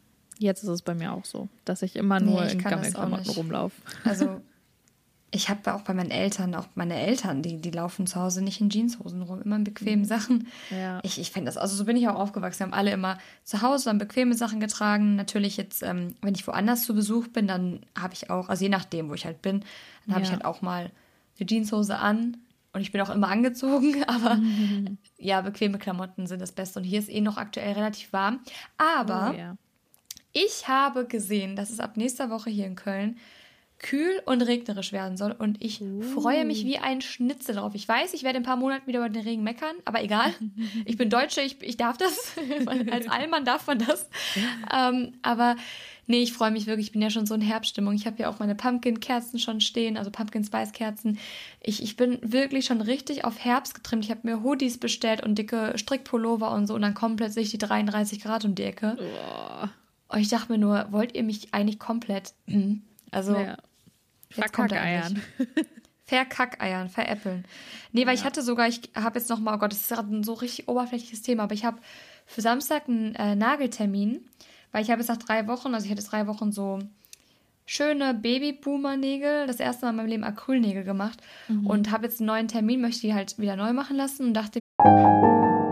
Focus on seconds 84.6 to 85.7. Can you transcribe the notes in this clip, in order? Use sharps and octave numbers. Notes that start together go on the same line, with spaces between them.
G#5
G#2 G5
G#5
A#3 A5
A5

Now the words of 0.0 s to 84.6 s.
jetzt ist es bei mir auch so, dass ich immer nur nee, in Gammelklamotten rumlaufe. Also ich habe auch bei meinen Eltern, auch meine Eltern, die, die laufen zu Hause nicht in Jeanshosen rum, immer in bequemen mhm. Sachen. Ja. Ich, ich finde das, also so bin ich auch aufgewachsen. Wir haben alle immer zu Hause dann bequeme Sachen getragen. Natürlich jetzt, ähm, wenn ich woanders zu Besuch bin, dann habe ich auch, also je nachdem, wo ich halt bin, dann habe ja. ich halt auch mal die Jeanshose an. Und ich bin auch immer angezogen, aber mhm. ja, bequeme Klamotten sind das Beste. Und hier ist eh noch aktuell relativ warm. Aber oh, ja. ich habe gesehen, dass es ab nächster Woche hier in Köln kühl und regnerisch werden soll. Und ich uh. freue mich wie ein Schnitzel drauf. Ich weiß, ich werde in ein paar Monaten wieder über den Regen meckern, aber egal. Ich bin Deutsche, ich, ich darf das. Als Allmann darf man das. Ähm, aber nee, ich freue mich wirklich. Ich bin ja schon so in Herbststimmung. Ich habe ja auch meine Pumpkin-Kerzen schon stehen, also Pumpkin-Spice-Kerzen. Ich, ich bin wirklich schon richtig auf Herbst getrimmt. Ich habe mir Hoodies bestellt und dicke Strickpullover und so. Und dann kommen plötzlich die 33 Grad um die Ecke. Oh. Und ich dachte mir nur, wollt ihr mich eigentlich komplett... Also ja. Verkackeiern. Verkackeiern, veräppeln. Nee, weil ja. ich hatte sogar, ich habe jetzt noch mal, oh Gott, das ist gerade ein so richtig oberflächliches Thema, aber ich habe für Samstag einen äh, Nageltermin, weil ich habe jetzt nach drei Wochen, also ich hatte drei Wochen so schöne Babyboomer-Nägel, das erste Mal in meinem Leben Acrylnägel gemacht mhm. und habe jetzt einen neuen Termin, möchte die halt wieder neu machen lassen und dachte